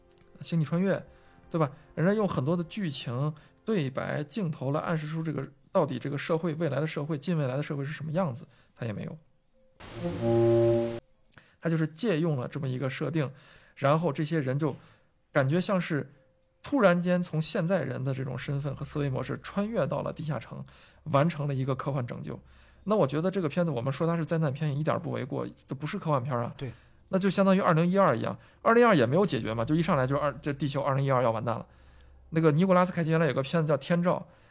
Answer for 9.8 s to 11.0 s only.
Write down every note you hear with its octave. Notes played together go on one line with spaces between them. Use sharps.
A#2
F3
G2
A#2